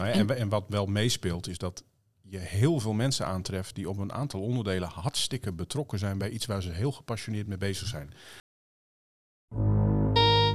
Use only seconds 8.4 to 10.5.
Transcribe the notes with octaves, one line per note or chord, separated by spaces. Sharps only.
G#1
A#4